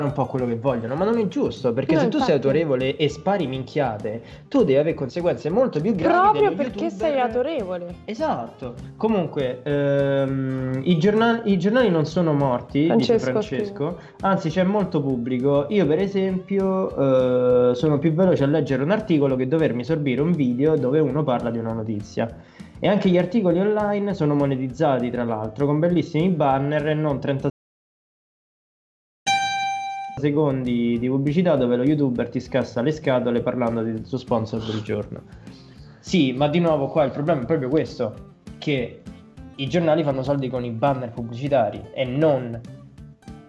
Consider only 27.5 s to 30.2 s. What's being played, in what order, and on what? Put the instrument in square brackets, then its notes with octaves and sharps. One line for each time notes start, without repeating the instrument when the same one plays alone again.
[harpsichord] G5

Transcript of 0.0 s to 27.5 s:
un po' quello che vogliono, ma non è giusto, perché No, se tu infatti. sei autorevole e spari minchiate, tu devi avere conseguenze molto più gravi Proprio perché youtuber- sei autorevole. Esatto. Comunque, ehm, i, giornali, i giornali non sono morti, dice Francesco Francesco, anzi c'è molto pubblico. Io per esempio eh, sono più veloce a leggere un articolo che dovermi sorbire un video dove uno parla di una notizia. E anche gli articoli online sono monetizzati, tra l'altro, con bellissimi banner e non 30